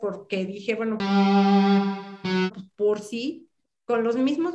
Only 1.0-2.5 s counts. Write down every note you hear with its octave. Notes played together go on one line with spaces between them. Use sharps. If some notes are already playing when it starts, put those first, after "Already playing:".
Already playing: G3
F#3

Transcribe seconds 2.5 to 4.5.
pues por sí, con los mismos